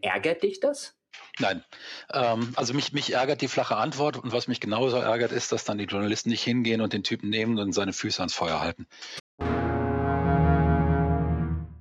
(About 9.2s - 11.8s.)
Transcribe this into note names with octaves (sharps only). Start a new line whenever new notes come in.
E2 A#2 C#3
D#2 D#3 F3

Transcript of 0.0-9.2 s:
Ärgert dich das? Nein. Ähm, also mich, mich ärgert die flache Antwort und was mich genauso ärgert, ist, dass dann die Journalisten nicht hingehen und den Typen nehmen und seine Füße ans Feuer halten,